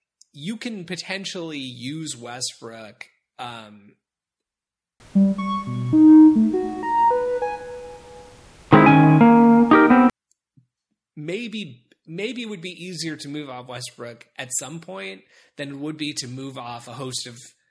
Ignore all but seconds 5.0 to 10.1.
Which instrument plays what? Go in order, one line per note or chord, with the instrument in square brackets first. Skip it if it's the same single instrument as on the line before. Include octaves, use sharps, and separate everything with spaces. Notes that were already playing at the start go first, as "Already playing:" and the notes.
[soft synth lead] G3
C#6
B2
D#4
A3
F#4
A#5
B4
G#5
[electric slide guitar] D#3 G#3 C4 D#4 E4
D#3 C#4 G#5
A#3
D#4 G4 A#4
B3 C4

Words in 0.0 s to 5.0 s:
you can potentially use Westbrook um